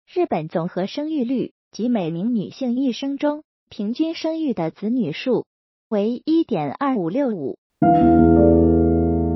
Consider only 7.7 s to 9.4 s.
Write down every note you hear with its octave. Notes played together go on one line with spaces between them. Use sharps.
E3 F5
E2
E2
A3 D5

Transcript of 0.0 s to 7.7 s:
日本总和生育率及每名女性一生中平均生育的子女数为一点二五六五。